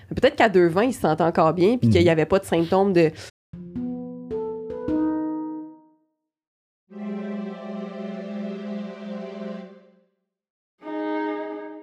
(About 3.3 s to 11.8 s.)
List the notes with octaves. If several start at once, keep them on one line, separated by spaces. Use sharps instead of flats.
F3
B3
A4
B4
D#4
F#3 G#3 G4 C5 D5 E5
D#4 G#4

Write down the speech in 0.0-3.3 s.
Peut-être qu'à 2,20, il se sentait encore bien, puis qu'il n'y avait pas de symptômes de,